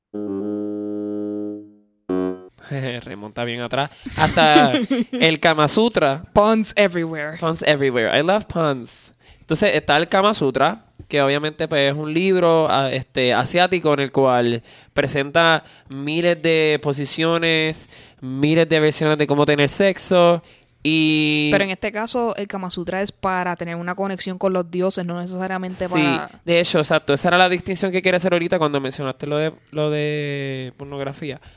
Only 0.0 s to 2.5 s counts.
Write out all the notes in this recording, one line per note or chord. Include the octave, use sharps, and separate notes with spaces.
G#2
G2
G#2
F#2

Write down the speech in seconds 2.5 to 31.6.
remonta bien atrás, hasta el Kama Sutra. Puns everywhere. Puns everywhere. I love puns. Entonces está el Kama Sutra, que obviamente pues, es un libro ah, este, asiático en el cual presenta miles de posiciones, miles de versiones de cómo tener sexo y... Pero en este caso, el Kama Sutra es para tener una conexión con los dioses, no necesariamente Sí, para... de hecho, exacto. Esa era la distinción que quería hacer ahorita cuando mencionaste lo de, lo de pornografía.